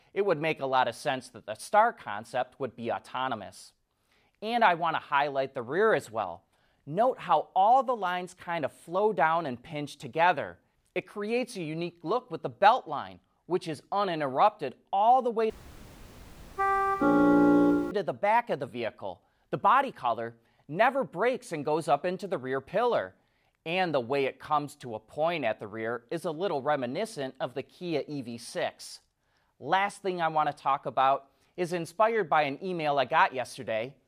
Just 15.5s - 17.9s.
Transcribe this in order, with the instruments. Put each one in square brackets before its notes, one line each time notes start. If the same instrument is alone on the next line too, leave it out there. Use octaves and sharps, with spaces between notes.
[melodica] G4
[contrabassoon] A#1 [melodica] C#4